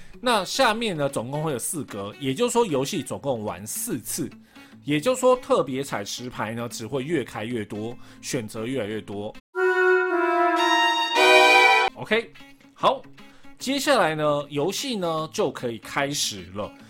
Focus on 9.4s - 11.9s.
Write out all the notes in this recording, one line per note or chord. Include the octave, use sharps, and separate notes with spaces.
F#4 B5 F6
E4 F4
A#5
D#4 F#4 B4 F5 G5
F#4 A4